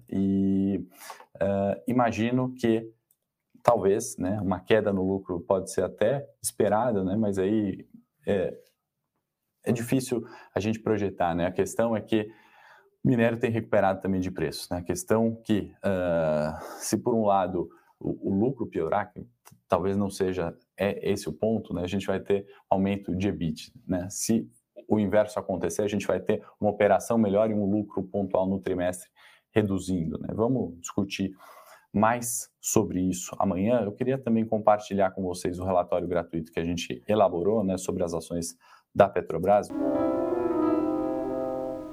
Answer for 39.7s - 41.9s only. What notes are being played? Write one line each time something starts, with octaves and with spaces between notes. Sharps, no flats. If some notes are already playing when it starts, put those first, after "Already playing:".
Already playing: C#4 D#4 E4
C3 D4
E4
F4
B2 F4
E4
D#4
E4
C3
C3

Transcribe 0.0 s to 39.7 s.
E uh, imagino que talvez, né, uma queda no lucro pode ser até esperada, né? Mas aí é, é difícil a gente projetar, né? A questão é que o minério tem recuperado também de preço, né? A questão que uh, se por um lado o, o lucro piorar, que talvez não seja é esse o ponto, né? A gente vai ter aumento de EBIT, né? Se o inverso acontecer, a gente vai ter uma operação melhor e um lucro pontual no trimestre reduzindo. Né? Vamos discutir mais sobre isso amanhã. Eu queria também compartilhar com vocês o relatório gratuito que a gente elaborou né, sobre as ações da Petrobras.